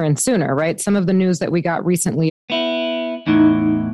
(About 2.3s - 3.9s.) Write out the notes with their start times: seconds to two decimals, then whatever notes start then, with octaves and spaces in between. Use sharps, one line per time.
2.50 B3 E4
3.27 E2 A2 E3 D#4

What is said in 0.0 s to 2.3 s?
and sooner, right? Some of the news that we got recently